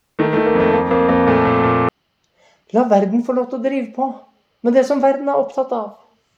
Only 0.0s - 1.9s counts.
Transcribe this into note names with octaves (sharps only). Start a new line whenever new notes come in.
D#3 A3
A3
D#3
A#3
F2
A3
F2 A#3
F2 A#3
F2 A#3
A#2 A3
A#2
A#2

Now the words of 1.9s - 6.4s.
La verden få lov til å drive på med det som verden er opptatt av.